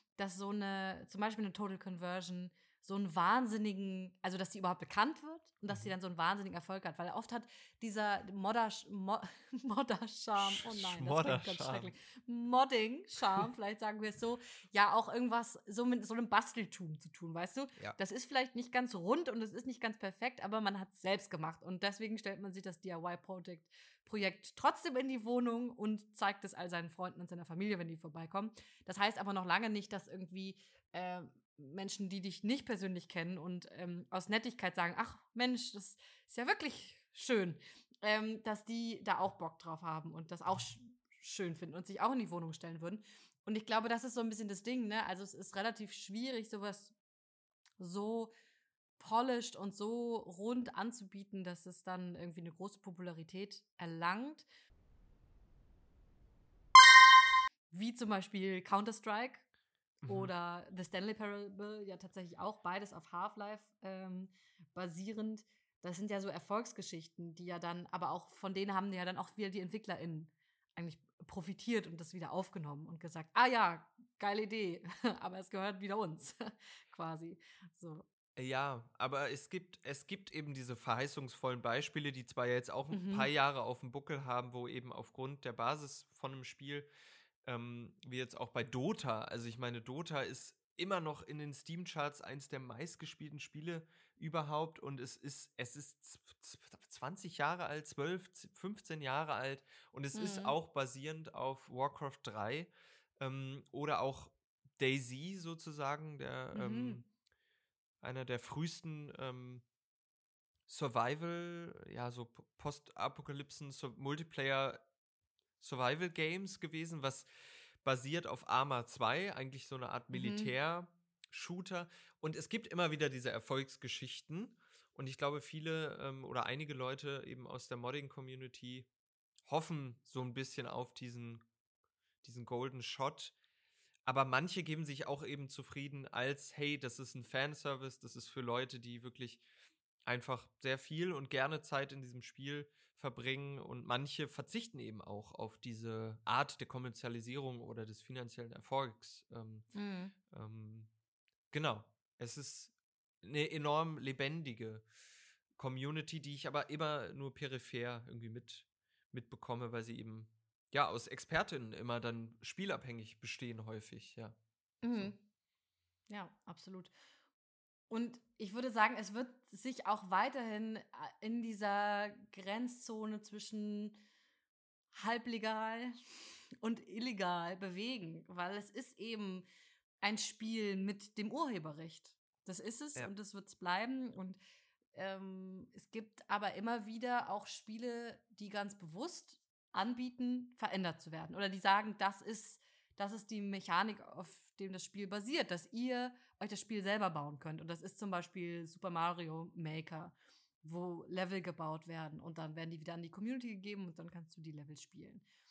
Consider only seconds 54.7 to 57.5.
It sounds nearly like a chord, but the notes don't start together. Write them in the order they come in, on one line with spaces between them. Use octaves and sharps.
C6 G6 A#6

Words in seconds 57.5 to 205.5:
wie zum Beispiel Counter-Strike Mhm. oder The Stanley Parable, ja tatsächlich auch beides auf Half-Life, ähm, basierend. Das sind ja so Erfolgsgeschichten, die ja dann aber auch von denen haben ja dann auch wieder die EntwicklerInnen eigentlich profitiert und das wieder aufgenommen und gesagt: „Ah ja, geile Idee, aber es gehört wieder uns“, quasi, so. Ja, aber es gibt es gibt eben diese verheißungsvollen Beispiele, die zwar jetzt auch 'n Mhm. paar Jahre auf'm Buckel haben, wo eben aufgrund der Basis von 'nem Spiel, ähm, wie jetzt auch bei Dota also, ich meine, Dota ist immer noch in den Steam-Charts eins der meistgespielten Spiele überhaupt und es ist es ist zw zw 20 Jahre alt, 12, z 15 Jahre alt und es ist Mhm. auch basierend auf Warcraft 3, ähm, oder auch DayZ sozusagen, der, Mhm. ähm einer der frühesten, ähm, Survival ja, so Postapokalypsen, so Multiplayer Survival Games gewesen, was basiert auf Arma 2, eigentlich so 'ne Art Mhm. Militär-Shooter. Und es gibt immer wieder diese Erfolgsgeschichten. Und ich glaube, viele, ähm, oder einige Leute eben aus der Modding-Community hoffen so 'n bisschen auf diesen diesen Golden Shot. Aber manche geben sich auch eben zufrieden als: „Hey, das ist 'n Fanservice, das ist für Leute, die wirklich einfach sehr viel und gerne Zeit in diesem Spiel verbringen.“ Und manche verzichten eben auch auf diese Art der Kommerzialisierung oder des finanziellen Erfolgs. Ähm, Mhm. ähm, genau. Es ist 'ne enorm lebendige Community, die ich aber immer nur peripher irgendwie mit mitbekomme, weil sie eben, ja, aus Expertinnen immer dann spielabhängig bestehen häufig, ja. So. Mhm. Ja, absolut. Und ich würde sagen, es wird sich auch weiterhin, a in dieser Grenzzone zwischen halblegal und illegal bewegen, weil es ist eben ein Spiel mit dem Urheberrecht. Das ist es Ja. und das wird's bleiben und, ähm, es gibt aber immer wieder auch Spiele, die ganz bewusst anbieten, verändert zu werden. Oder die sagen, das ist, das ist die Mechanik, auf dem das Spiel basiert, dass ihr euch das Spiel selber bauen könnt. Und das ist zum Beispiel Super Mario Maker, wo Level gebaut werden und dann werden die wieder an die Community gegeben und dann kannst du die Level spielen.